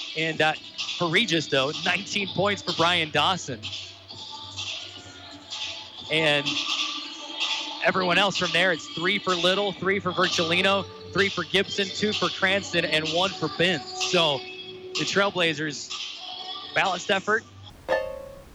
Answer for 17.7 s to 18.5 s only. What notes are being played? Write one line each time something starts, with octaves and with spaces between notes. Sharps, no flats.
C5 C#5 D#5 A5